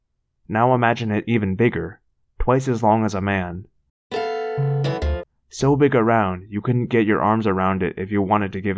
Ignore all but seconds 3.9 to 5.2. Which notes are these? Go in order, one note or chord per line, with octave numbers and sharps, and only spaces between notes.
B3 A4 F5
C#3
F#2 E3 B3
D2 F3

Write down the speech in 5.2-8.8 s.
so big around you couldn't get your arms around it if you wanted to give